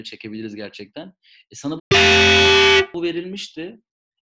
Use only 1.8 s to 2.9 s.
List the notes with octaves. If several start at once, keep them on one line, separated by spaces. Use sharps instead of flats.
G4 F5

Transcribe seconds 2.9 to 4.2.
bu verilmişti.